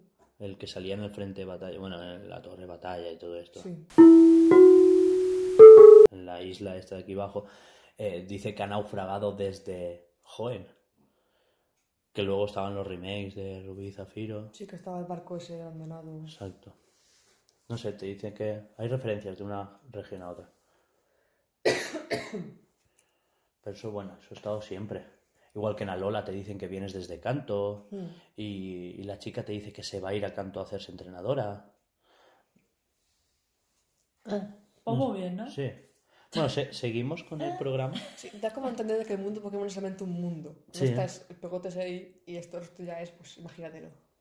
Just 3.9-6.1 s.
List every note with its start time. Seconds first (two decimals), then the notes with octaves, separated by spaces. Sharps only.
3.98 E4
4.51 F#4
5.59 A4
5.77 G#4